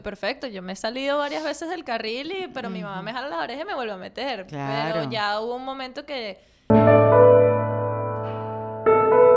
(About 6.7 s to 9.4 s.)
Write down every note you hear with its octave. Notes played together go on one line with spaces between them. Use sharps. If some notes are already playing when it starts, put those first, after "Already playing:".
Already playing: A2 A3 D4
D5
B4
A4
B4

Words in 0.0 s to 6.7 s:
perfecto. Yo me he salido varias veces del carril y pero mi mamá me jala las orejas y me vuelve a meter. Pero ya hubo un momento que